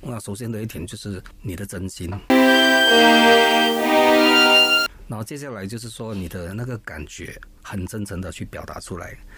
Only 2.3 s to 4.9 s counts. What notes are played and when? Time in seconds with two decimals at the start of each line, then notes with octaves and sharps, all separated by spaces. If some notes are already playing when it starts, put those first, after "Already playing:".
Already playing: C4 E4 G4
2.44 G6
2.89 A#3 D#4 G4
3.78 B3 D#4 G4
4.22 F6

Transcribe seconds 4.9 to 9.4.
然后接下来就是说你的那个感觉很真诚的去表达出来。